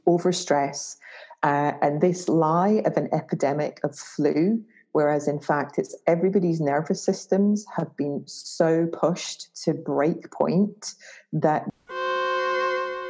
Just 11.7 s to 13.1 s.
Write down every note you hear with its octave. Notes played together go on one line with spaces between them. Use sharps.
F#4 C5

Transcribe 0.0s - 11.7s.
overstress, uh, and this lie of an epidemic of flu Whereas in fact, it's everybody's nervous systems have been so pushed to break point that